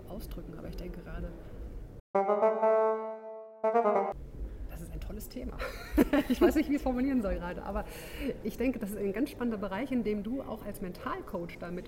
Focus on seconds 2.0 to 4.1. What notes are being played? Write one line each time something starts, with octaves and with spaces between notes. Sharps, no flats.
G3
G#3
A3
A3
A3
A#3
G#3
G3